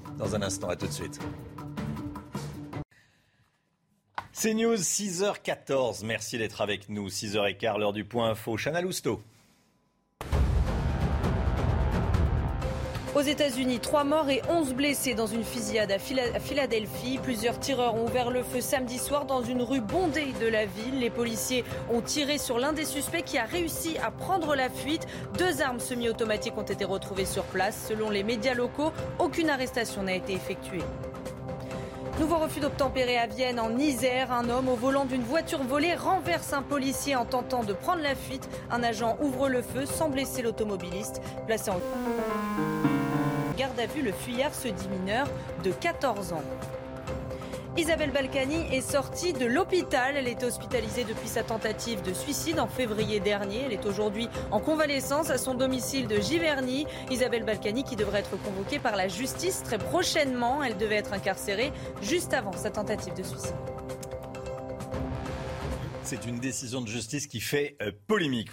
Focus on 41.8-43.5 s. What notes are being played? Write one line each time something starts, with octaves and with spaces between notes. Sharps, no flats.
C4
B3
A#3
A3
G#3
D#3
C#3
D3